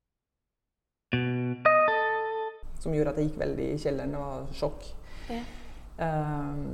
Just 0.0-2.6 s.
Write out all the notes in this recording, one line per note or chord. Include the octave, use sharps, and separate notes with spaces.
B2
D#5
A4